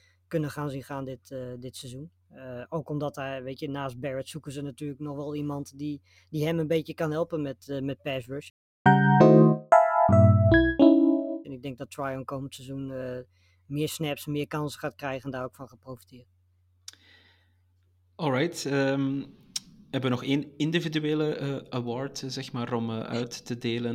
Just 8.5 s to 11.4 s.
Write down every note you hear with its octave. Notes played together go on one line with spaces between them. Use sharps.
C#3 G3 F#5 A#5 G6
D#3 A3 E4 F#4 C5 D#5
E5 F5 G#5 A5 B5
G2 A#2 E5
B1 E4 G#6
C#4 D#4 E4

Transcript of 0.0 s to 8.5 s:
kunnen gaan zien gaan dit, dit seizoen. Ook omdat hij, weet je, naast Barrett zoeken ze natuurlijk nog wel iemand die, die hem een beetje kan helpen met, met pass rush.